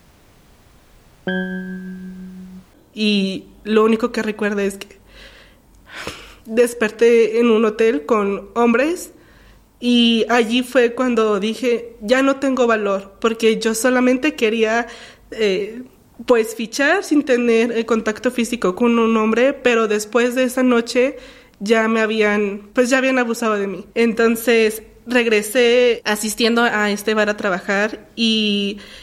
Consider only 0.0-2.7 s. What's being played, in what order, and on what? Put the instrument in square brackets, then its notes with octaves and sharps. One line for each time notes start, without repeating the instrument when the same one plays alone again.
[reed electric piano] F#3 G6 G#6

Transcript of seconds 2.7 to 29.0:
y lo único que recuerdo es que desperté en un hotel con hombres y allí fue cuando dije, ya no tengo valor, porque yo solamente quería, eh, pues, fichar sin tener contacto físico con un hombre, pero después de esa noche ya me habían, pues ya habían abusado de mí. Entonces regresé asistiendo a este bar a trabajar y